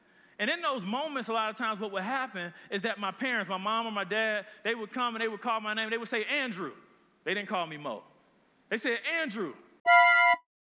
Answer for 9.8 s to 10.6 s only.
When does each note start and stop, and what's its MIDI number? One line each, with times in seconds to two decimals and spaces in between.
9.87 10.33 77
9.87 10.33 83